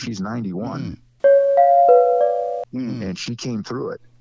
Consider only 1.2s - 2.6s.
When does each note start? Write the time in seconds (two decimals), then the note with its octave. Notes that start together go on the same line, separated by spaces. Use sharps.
1.24 C#5
1.57 F5
1.89 B4
2.21 D5